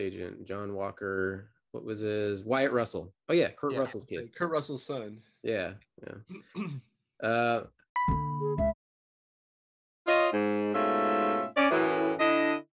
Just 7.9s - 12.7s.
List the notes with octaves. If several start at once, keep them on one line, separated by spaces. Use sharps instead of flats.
B5
D3 A#3
G#4
C#2 E5
F4 C#5 D#5
G#2
G#2 B2 A3 C#4 F4 E5
C#4 D5
F#2 A2 E3
D3 D4 E4 D#5